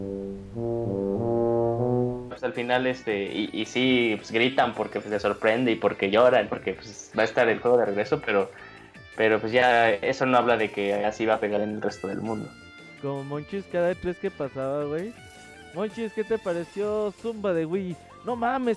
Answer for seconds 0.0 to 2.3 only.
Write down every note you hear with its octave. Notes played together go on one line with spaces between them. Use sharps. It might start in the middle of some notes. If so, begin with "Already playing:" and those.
Already playing: G2
A#2
G2
A#2
B2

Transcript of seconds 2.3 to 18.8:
pues al final, este, y, y sí, pues gritan porque pues, les sorprende y porque lloran, porque pues va a estar el juego de regreso, pero, pero pues ya eso no habla de que así va a pegar en el resto del mundo. Como Monchis cada tres que pasaba, güey. Monchis, ¿qué te pareció Zumba de Wii? No mames,